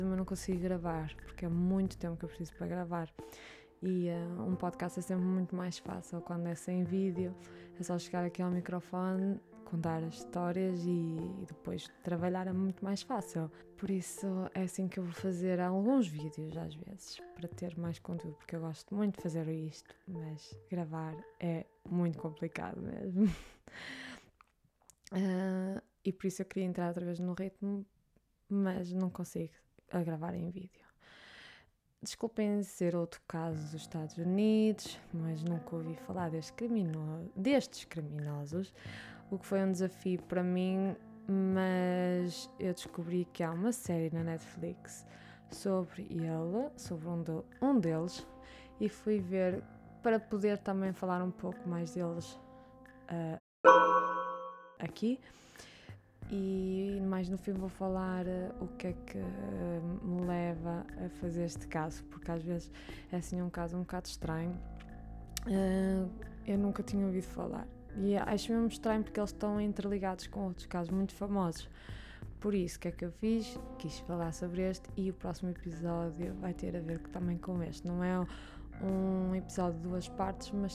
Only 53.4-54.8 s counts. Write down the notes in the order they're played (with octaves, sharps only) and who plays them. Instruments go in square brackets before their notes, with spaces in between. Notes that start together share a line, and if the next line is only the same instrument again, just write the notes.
[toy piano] A#4 C5 B5 C#6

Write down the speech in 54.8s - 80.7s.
aqui e mais no fim vou falar uh, o que é que uh, me leva a fazer este caso, porque às vezes é assim um caso um bocado estranho. Uh, eu nunca tinha ouvido falar e acho mesmo estranho porque eles estão interligados com outros casos muito famosos. Por isso, o que é que eu fiz? Quis falar sobre este e o próximo episódio vai ter a ver também com este. Não é um episódio de duas partes, mas